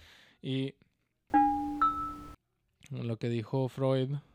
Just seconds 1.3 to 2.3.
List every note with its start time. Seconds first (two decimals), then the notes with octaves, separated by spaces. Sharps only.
1.34 D4
1.82 E6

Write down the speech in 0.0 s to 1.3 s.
Y